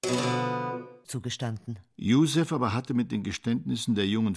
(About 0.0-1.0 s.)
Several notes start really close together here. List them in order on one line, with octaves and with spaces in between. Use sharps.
F#3 B2 B3 D3 F3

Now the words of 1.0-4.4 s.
zugestanden. Josef aber hatte mit den Geständnissen der jungen